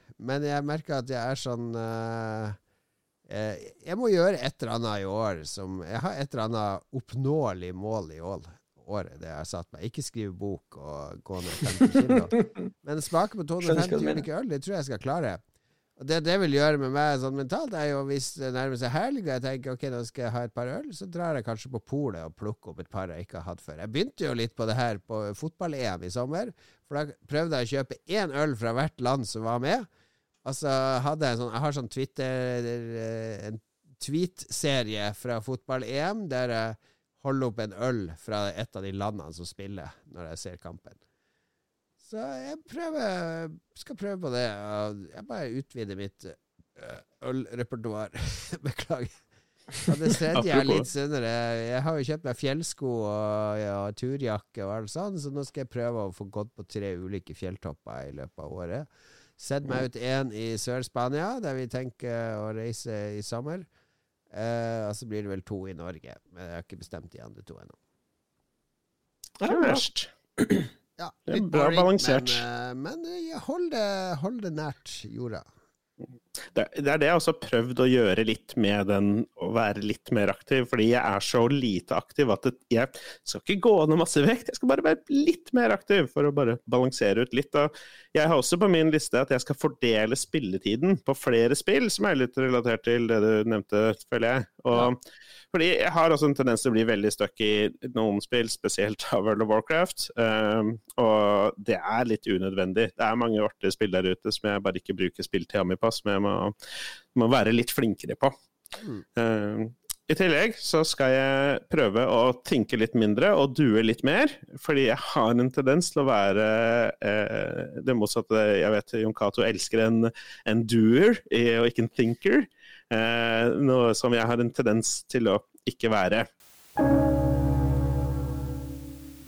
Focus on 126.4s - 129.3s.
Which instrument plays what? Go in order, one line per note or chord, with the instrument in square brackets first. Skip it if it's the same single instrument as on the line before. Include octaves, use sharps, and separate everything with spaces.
[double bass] C#2 B2 [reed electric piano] C#4 D#4 G#5